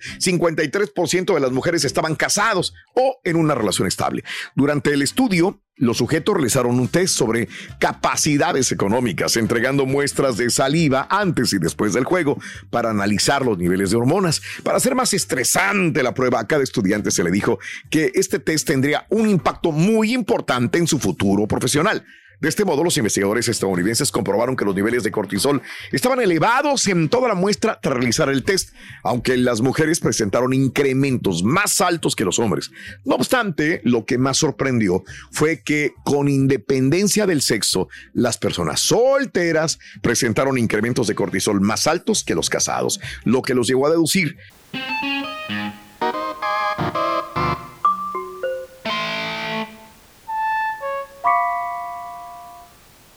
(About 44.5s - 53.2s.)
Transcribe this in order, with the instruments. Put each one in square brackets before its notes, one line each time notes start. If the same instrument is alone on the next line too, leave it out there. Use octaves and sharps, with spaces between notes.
[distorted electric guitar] C4
A5
C#4
D#5
G#2
[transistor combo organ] A#3 D#4 F#4 A#4
D#4 C5
D#5 G#5 C6 D6
F#2 A#2 D3 D#3 F3
E4 C5 D5 D#5
D2 B2 F3 C6 D6 E6
[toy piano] D6
F#4
C5
[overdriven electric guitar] A3 C6
[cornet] A5
C#5
[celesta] F5 B5 C#6 D6 B6 C#7